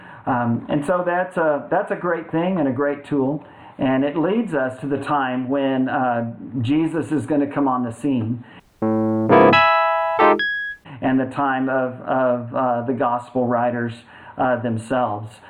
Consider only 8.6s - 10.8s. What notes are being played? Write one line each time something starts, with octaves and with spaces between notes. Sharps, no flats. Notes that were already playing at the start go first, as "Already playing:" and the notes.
A2
G#2 C#3 F3 A#3 B3 E4
E5 G#5 B5 E6 G#6
G#3 D#4 F4 G4 A4
G#6